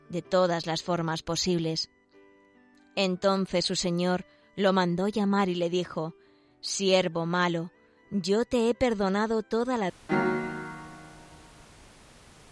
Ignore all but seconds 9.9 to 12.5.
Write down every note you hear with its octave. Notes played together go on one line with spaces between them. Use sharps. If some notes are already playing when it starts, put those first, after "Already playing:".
D#3 F#3 A#3